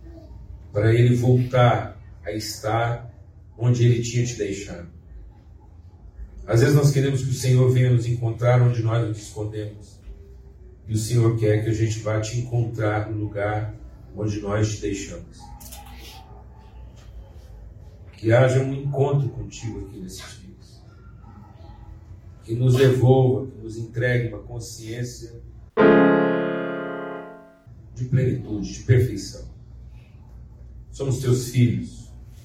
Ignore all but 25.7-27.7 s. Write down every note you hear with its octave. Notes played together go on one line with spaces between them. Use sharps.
C#3 F3 G#3 A3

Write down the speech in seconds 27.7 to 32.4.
de plenitude, de perfeição. Somos teus filhos,